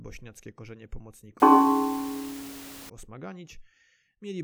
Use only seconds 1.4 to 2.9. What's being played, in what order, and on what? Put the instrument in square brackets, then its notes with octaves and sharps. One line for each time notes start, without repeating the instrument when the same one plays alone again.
[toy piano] C#4 D#4 G#4 C6 C#6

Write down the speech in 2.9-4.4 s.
Osmaganić mieli